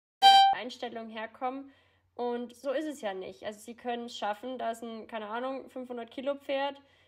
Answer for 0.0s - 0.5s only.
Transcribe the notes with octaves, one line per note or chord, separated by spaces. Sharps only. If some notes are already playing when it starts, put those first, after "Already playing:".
G5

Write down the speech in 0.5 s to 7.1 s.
Einstellung herkommen. Und so ist es ja nicht. Also sie können es schaffen, dass ein, keine Ahnung, 500 Kilo Pferd